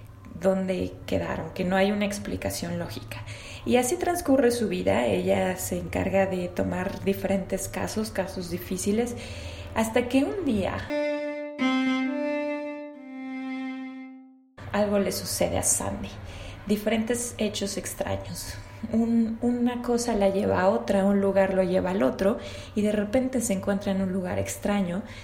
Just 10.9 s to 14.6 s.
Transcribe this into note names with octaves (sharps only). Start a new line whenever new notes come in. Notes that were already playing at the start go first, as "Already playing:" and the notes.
Already playing: D4
C4
D4
C4